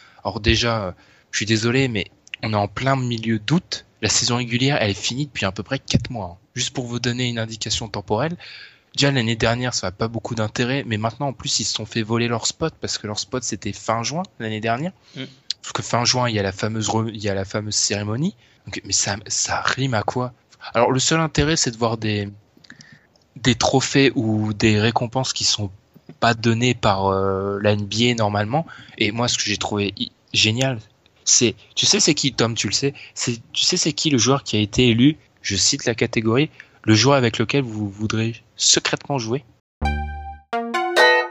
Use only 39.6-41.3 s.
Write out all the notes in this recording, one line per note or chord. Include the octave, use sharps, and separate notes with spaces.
D2 G5
A#3
F4 F#5
A4 B4 D#5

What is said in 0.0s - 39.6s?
Alors, déjà, je suis désolé, mais on est en plein milieu d'août. La saison régulière, elle est finie depuis à peu près 4 mois. Hein. Juste pour vous donner une indication temporelle, Déjà l'année dernière, ça n'a pas beaucoup d'intérêt, mais maintenant en plus ils se sont fait voler leur spot parce que leur spot c'était fin juin l'année dernière. Mm. Parce que fin juin il y a la fameuse il y a la fameuse cérémonie. mais ça ça rime à quoi? Alors le seul intérêt c'est de voir des des trophées ou des récompenses qui sont pas données par euh, la NBA normalement. Et moi ce que j'ai trouvé génial, c'est tu sais c'est qui Tom tu le sais, c'est tu sais c'est qui le joueur qui a été élu, je cite la catégorie le joueur avec lequel vous voudrez secrètement jouer?